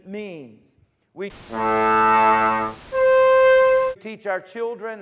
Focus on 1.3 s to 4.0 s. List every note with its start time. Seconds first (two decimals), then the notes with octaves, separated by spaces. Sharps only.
1.52 A2
2.93 C5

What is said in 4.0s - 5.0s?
teach our children